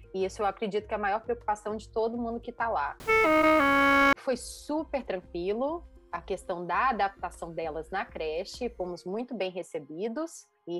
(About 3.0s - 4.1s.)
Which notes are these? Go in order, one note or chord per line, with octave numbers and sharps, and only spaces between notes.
A4
D#4
D#4
C#4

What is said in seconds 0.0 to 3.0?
E isso eu acredito que é a maior preocupação de todo mundo que está lá.